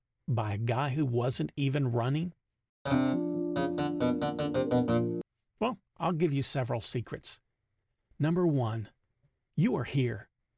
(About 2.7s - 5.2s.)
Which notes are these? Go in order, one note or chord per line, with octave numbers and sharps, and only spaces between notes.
C#3
C3 D4
F3
F3
C#3 F3
D3 D4
B2 A#3
D3 D4
D3
D4
C3
A#3
B2
A#2 F3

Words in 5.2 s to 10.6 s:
Well, I'll give you several secrets. Number one, you are here